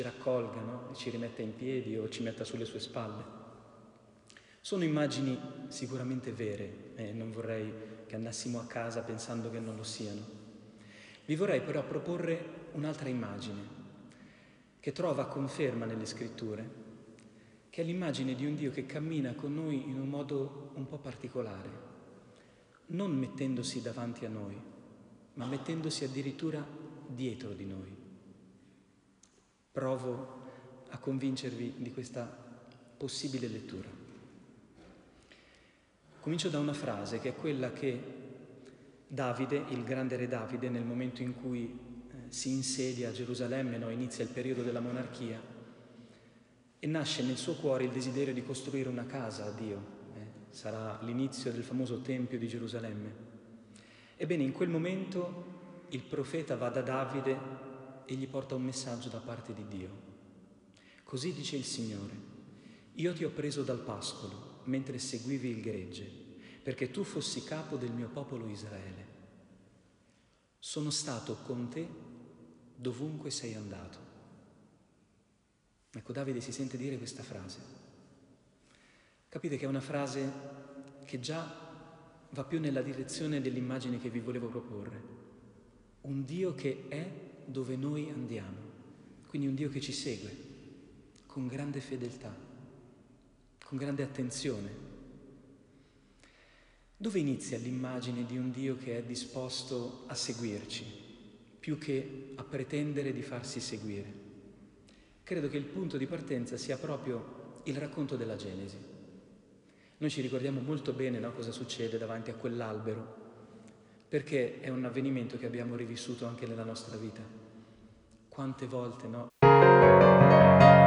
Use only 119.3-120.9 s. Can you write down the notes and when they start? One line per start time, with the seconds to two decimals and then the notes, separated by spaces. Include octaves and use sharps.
119.42 C#3 G#4 A#4
119.61 F#3 A#4 C5
119.81 F#2 B4 C#5
120.01 F#2 C5 D5
120.21 C#3
120.30 C#5 D#5
120.41 F#2
120.60 C#3 D#5 F5